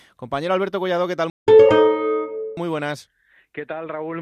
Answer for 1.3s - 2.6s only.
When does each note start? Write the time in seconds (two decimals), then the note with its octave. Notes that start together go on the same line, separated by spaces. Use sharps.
1.48 A4
1.59 C#5
1.71 D#4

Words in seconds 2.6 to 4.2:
Muy buenas. ¿Qué tal, Raúl?